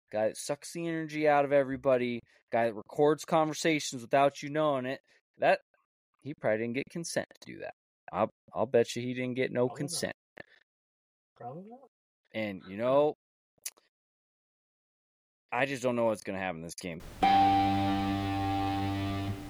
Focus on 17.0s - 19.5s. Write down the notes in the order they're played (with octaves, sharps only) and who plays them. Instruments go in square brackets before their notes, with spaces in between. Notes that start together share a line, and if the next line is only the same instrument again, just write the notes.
[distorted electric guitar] G2 [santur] G5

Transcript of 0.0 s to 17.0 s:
Guy that sucks the energy out of everybody. Guy that records conversations without you knowing it. That he probably didn't get consent to do that. I'll I'll bet you he didn't get no Probably not. consent. probably not. And you know, I just don't know what's going to happen in this game.